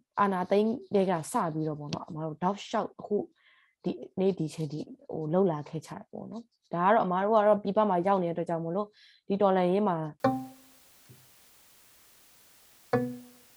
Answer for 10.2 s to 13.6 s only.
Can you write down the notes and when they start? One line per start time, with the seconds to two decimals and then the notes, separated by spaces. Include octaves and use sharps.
10.25 C4
12.93 B3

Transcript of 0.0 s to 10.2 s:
အာနာသိန်းတွေကစပြီးတော့ပေါ့နော်အမတို့ dog shot အခု ဒီနေ့ဒီချိန်ဒီဟိုလှုပ်လာခဲ့ချတယ်ပေါ့နော်ဒါကတော့အမတို့ကတော့ပြပမှာရောက်နေတဲ့အတွက်ကြောင့်မလို့ဒီတော်လန်ရေးမှာ